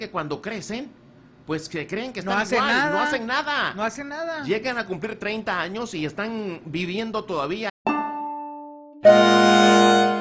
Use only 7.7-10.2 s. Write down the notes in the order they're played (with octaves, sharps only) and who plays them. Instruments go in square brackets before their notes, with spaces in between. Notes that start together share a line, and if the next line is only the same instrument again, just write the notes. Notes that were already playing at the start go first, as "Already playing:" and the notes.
[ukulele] D4 A5
[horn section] A#2 F#5 [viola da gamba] G#3 F4 [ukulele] D#5